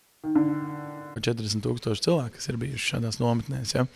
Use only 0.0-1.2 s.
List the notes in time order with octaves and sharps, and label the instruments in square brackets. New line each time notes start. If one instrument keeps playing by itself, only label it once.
[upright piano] D#3
D3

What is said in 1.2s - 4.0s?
kā 40 tūkstoši cilvēku, kas ir bijuši šādās nometnēs. Ja?